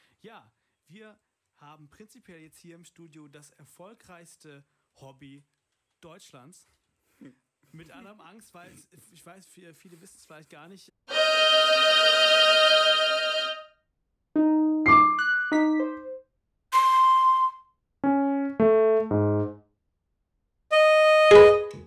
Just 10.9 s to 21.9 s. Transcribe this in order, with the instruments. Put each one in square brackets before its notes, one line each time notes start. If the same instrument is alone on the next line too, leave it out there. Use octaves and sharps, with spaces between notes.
[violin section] D#5 F6 G6
[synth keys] D#4
[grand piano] D6 C7
[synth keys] F#6
D#4 B6
C5
[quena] C6
[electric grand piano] C#4
A3
G#2
[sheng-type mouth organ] D#5
[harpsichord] G#4 B4